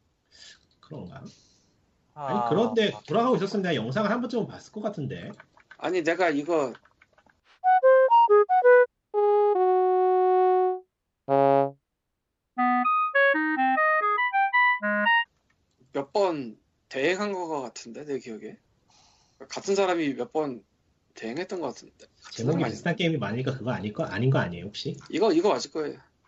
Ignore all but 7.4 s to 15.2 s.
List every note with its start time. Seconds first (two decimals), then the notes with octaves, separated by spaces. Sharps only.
7.64 F#5
7.83 C5
8.10 A#5
8.29 G#4
8.49 F#5
8.63 B4
9.14 G#4
9.55 F#4
11.29 C#3
12.58 B3
12.85 D#6
13.15 C#5
13.34 D#4
13.57 C4
13.77 D#5
14.02 G#4
14.18 B5
14.33 G5
14.54 B5
14.83 G#3
15.06 A#5